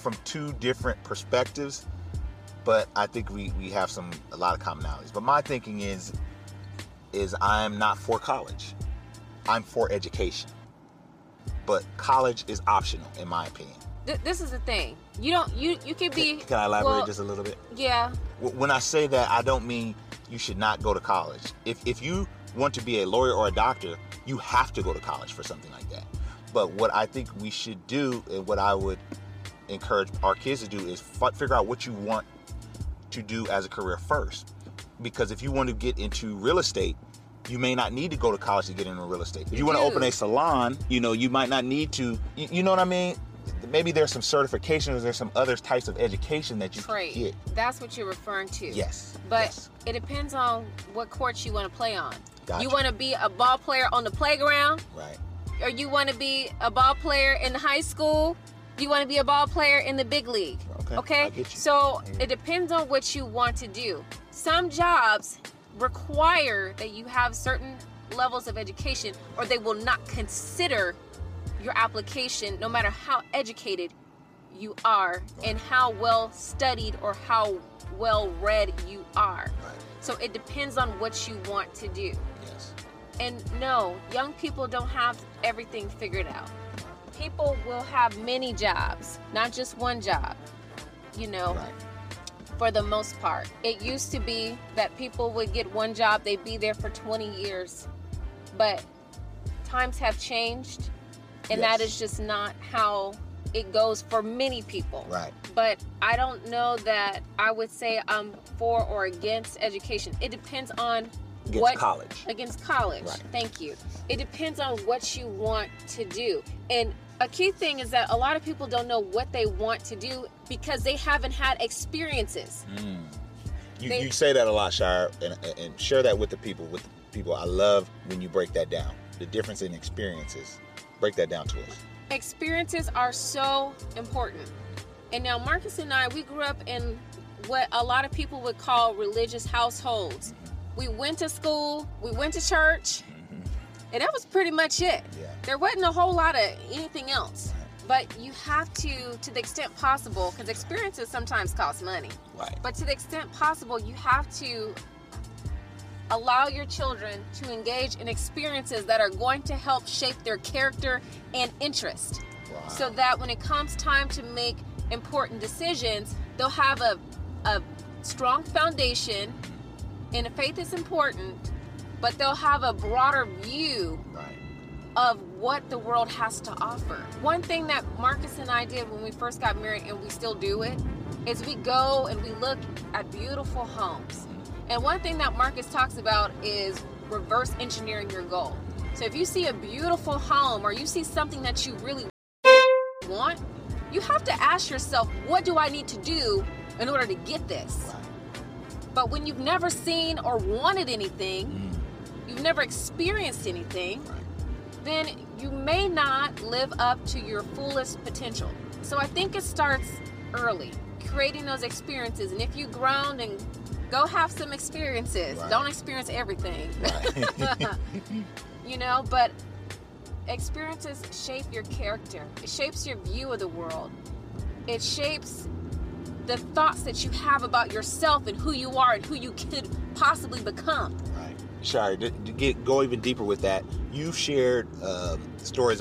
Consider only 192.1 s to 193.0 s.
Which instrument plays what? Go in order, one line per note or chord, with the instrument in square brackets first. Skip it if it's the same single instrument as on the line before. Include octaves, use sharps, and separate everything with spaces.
[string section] C5